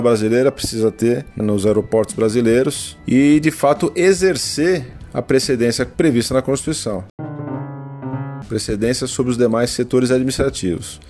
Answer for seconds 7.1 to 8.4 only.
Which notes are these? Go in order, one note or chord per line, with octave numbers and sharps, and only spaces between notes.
D#3
D3
D3
C3
C#3
C3
C#3